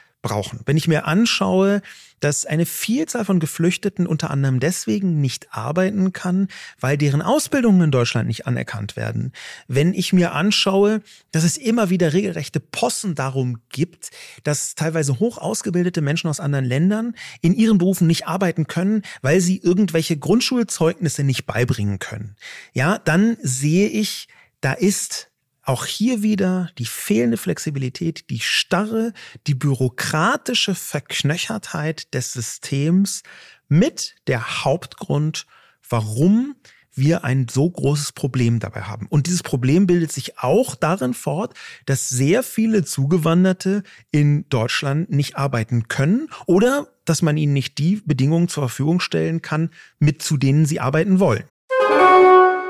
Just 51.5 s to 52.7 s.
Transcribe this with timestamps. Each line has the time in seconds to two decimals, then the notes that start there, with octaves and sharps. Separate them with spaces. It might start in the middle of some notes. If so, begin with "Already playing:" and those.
51.71 C5
51.80 G#4
51.90 D4
51.99 F#4